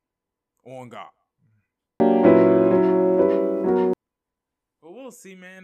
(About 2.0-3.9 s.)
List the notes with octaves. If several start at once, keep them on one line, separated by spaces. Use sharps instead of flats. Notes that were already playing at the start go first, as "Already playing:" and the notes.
Already playing: F#3 A#3 D4 G4
A#2 F#3 C#4 E4 B4
F#3 C#4 E4
G3 C#4 E4 B4
F#3 B3 F#4 A#4